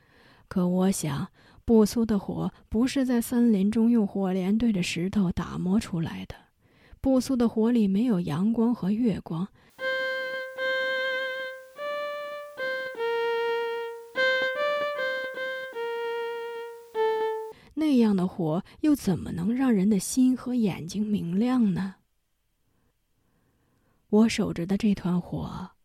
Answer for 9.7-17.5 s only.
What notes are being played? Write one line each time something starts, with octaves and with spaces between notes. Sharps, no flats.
C5
C5
D5
C5
A#4
C5
D5
C5
C5
A#4
A4